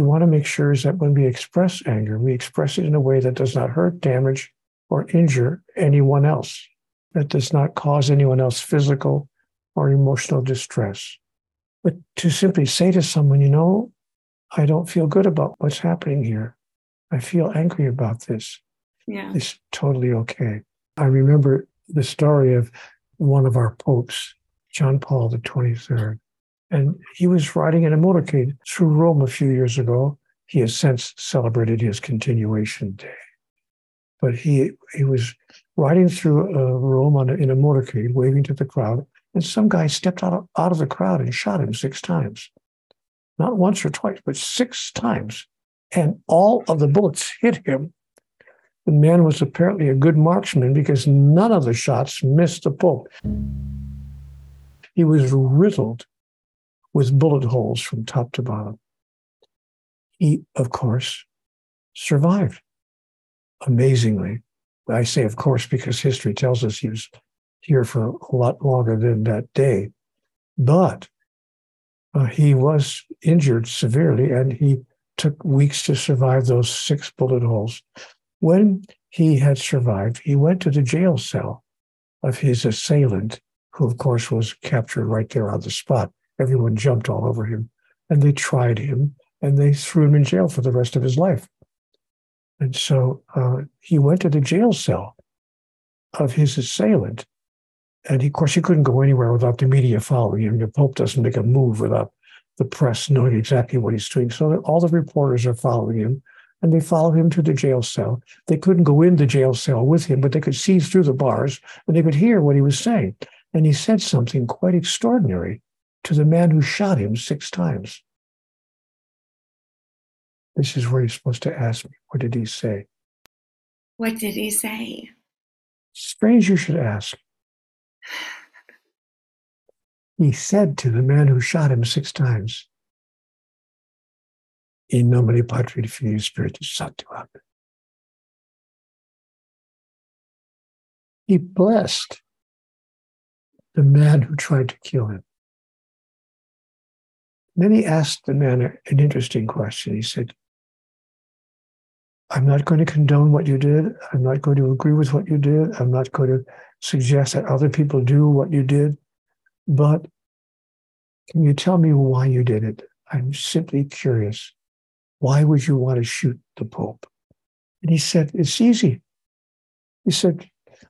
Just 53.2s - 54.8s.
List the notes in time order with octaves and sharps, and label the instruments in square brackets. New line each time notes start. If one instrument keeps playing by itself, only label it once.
[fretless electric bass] C#2 A2 C#3 G#3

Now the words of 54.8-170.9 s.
He was riddled with bullet holes from top to bottom. He, of course, survived amazingly. I say, of course, because history tells us he was here for a lot longer than that day. But uh, he was injured severely and he took weeks to survive those six bullet holes. When he had survived, he went to the jail cell of his assailant, who, of course, was captured right there on the spot. Everyone jumped all over him, and they tried him, and they threw him in jail for the rest of his life. And so uh, he went to the jail cell of his assailant. And he, of course, he couldn't go anywhere without the media following him. The Pope doesn't make a move without the press knowing exactly what he's doing. So all the reporters are following him and they follow him to the jail cell. They couldn't go in the jail cell with him, but they could see through the bars and they could hear what he was saying. And he said something quite extraordinary to the man who shot him six times. This is where you're supposed to ask me. What did he say? What did he say? Strange you should ask. he said to the man who shot him six times, In nomine Patri Filii Spiritus Sancti. He blessed the man who tried to kill him. Then he asked the man an interesting question. He said, I'm not going to condone what you did. I'm not going to agree with what you did. I'm not going to suggest that other people do what you did. But can you tell me why you did it? I'm simply curious. Why would you want to shoot the Pope? And he said, It's easy. He said,